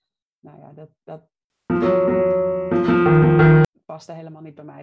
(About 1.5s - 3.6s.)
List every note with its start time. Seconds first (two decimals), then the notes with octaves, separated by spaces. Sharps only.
1.70 F3
1.82 F#3
2.08 F#3
2.71 F3
2.88 F3
3.06 D#3
3.22 F3
3.39 D#3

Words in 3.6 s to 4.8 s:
paste helemaal niet bij mij.